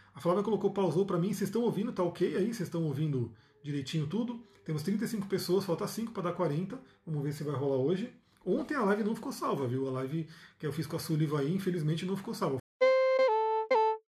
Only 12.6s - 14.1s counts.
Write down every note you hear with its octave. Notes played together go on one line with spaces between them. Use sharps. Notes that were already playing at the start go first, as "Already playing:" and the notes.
C5
C5
A4
C5
A4